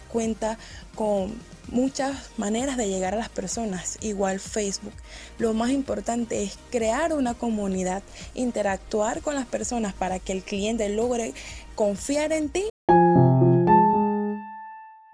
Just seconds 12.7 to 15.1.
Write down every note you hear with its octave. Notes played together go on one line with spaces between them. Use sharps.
F3 G#5
C3
F3
G#3 A5
G#3